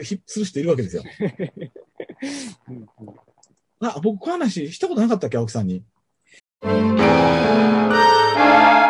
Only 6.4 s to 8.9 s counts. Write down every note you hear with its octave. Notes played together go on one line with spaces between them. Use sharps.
G2 A3 C5
E2 B3 C4 G#4 C5 D5 G#5 D7
A3
A4 A#5 D6 F#6 G6
A3 D4 D#4 F5 G#5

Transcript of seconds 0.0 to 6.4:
する人いるわけですよ。あ、僕、この話したことなかったっけ、青木さんに？